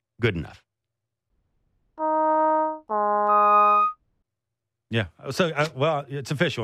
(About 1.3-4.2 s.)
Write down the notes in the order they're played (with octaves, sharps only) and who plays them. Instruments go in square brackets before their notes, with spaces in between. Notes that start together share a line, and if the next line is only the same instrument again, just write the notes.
[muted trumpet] D#4
G#3
[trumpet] D#6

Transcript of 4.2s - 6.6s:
yeah. So uh, well, it's official.